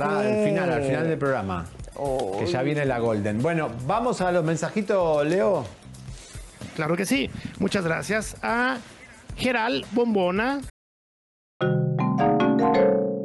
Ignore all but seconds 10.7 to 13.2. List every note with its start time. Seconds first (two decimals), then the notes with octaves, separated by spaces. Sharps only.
11.61 C3 D#3 G3 F#4
11.99 G3 A3 C4
12.18 A#3 D#4 G#4 D5 F5 F#5
12.40 A3 C#4 F#4 D5
12.59 A#4 F5 F#5 A5 C6
12.74 G3 A4 C5 C#5